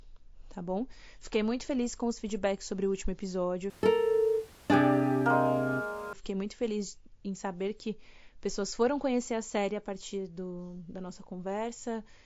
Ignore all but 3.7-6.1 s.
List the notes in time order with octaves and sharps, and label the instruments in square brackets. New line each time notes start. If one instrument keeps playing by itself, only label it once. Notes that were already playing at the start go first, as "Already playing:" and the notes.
[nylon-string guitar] A4 A#4
[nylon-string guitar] C3 D4 [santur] G4 G#4 D5
[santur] G#3 A#3